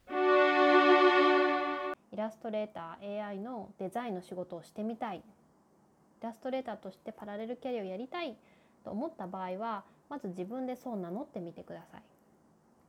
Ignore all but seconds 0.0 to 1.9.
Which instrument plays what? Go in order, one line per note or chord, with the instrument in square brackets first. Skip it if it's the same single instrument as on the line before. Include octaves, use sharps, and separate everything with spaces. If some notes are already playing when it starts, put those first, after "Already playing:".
[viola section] D4 F#4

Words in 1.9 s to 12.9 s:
イラストレーター AI のデザインの仕事をしてみたい。イラストレーターとしてパラレルキャリアをやりたい。と思った場合はまず自分でそう名乗ってみてください。